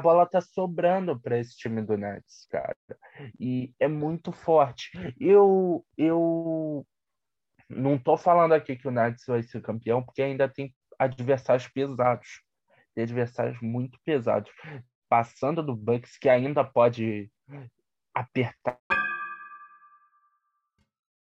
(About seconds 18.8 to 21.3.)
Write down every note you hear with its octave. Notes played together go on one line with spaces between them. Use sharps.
D6 G6 G#6 D#7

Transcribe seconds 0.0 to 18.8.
bola tá sobrando para esse time do Nets, cara. E é muito forte. Eu eu não tô falando aqui que o Nets vai ser campeão, porque ainda tem adversários pesados. Tem adversários muito pesados. Passando do Bucks, que ainda pode apertar